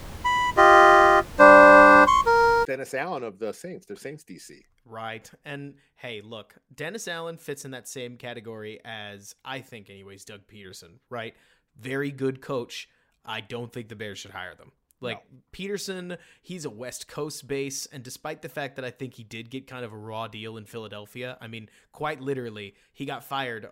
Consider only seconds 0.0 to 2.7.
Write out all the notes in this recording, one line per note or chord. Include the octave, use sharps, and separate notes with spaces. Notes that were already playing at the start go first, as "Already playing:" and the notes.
B5
F4 G4 D#5
G3 D4 C5
C6 C#6
A#4